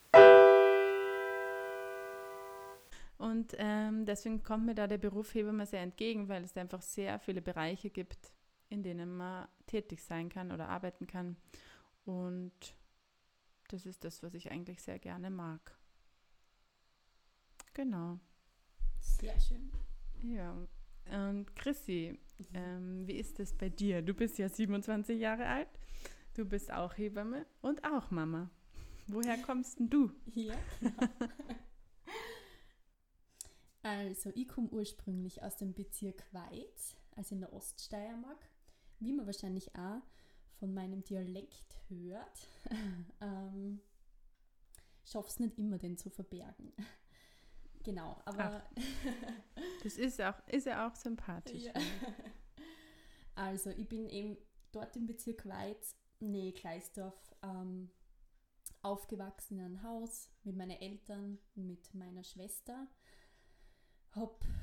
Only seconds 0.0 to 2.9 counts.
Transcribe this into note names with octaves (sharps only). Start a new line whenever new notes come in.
G4 B4 E5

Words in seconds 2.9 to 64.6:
Und ähm, deswegen kommt mir da der Beruf Hebamme sehr entgegen, weil es einfach sehr viele Bereiche gibt, in denen man tätig sein kann oder arbeiten kann. Und das ist das, was ich eigentlich sehr gerne mag. Genau. Sehr schön. Ja. Und Chrissy, ähm, wie ist es bei dir? Du bist ja 27 Jahre alt, du bist auch Hebamme und auch Mama. Woher kommst denn du? Ja, genau. Also, ich komme ursprünglich aus dem Bezirk Weiz, also in der Oststeiermark. Wie man wahrscheinlich auch von meinem Dialekt hört, ähm, schaff's nicht immer, den zu verbergen. Genau, aber. das ist, auch, ist ja auch sympathisch. Ja. Also, ich bin eben dort im Bezirk Weiz, nee, Kleisdorf, ähm, aufgewachsen in einem Haus mit meinen Eltern, mit meiner Schwester. Habe